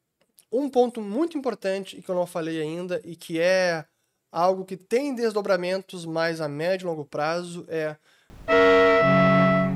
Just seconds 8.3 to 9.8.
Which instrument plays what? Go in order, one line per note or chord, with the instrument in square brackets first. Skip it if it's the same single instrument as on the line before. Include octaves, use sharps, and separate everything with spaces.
[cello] C#4 A#4 [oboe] E5
[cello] C#3 F#3